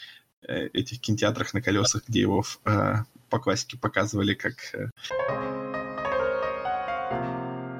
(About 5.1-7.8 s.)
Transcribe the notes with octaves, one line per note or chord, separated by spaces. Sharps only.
C5
C#5
C#3 G#3 C4 D#5
D#5
D#5
C#5
C5
A#4
D#5
F#5
F5
C3 F3 A#3 F5